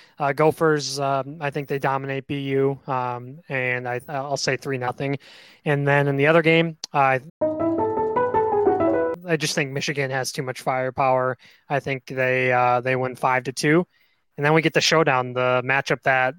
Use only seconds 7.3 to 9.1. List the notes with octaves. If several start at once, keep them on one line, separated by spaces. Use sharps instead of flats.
D#4 D#5
E4 E5
A4 A5
A4 A5
B4 B5
A4 A5
G#4 G#5
F#4 F#5
E4 E5
C#5
B4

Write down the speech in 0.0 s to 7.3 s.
Uh, Gophers, um, I think they dominate BU, um, and I, I'll say three nothing. And then in the other game, uh,